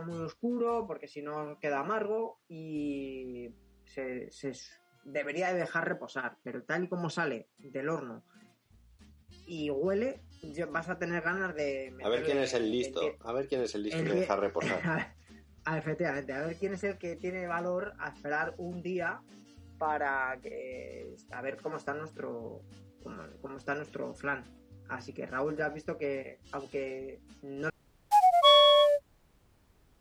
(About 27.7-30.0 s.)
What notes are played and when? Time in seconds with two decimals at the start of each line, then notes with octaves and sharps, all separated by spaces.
28.12 G#5
28.22 F#5
28.32 F5
28.43 D5 C#6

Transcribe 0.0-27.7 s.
muy oscuro porque si no queda amargo y se, debería de dejar reposar, pero tal y como sale del horno y huele, vas a tener ganas de... A ver quién es el listo, a ver quién es el listo de dejar reposar. efectivamente, a ver quién es el que tiene valor a esperar un día para que a ver cómo está nuestro cómo está nuestro flan. Así que Raúl ya has visto que aunque no